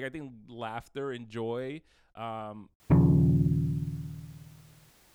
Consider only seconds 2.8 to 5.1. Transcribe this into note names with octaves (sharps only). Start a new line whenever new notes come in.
D#1 D#2 C#3 F3